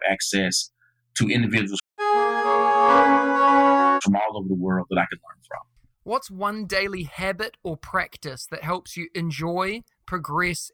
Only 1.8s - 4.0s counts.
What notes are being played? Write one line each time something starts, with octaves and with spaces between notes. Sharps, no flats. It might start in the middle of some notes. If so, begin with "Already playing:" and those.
G#4 G#5
A#3
G#4
A#3 C#5
G#4
A#3
C#4 B4
C#4
C#4
C#4 C#5
C#4 B4
C#5
C#4
F#4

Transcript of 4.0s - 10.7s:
from all over the world that I can learn from. What's one daily habit or practice that helps you enjoy, progress,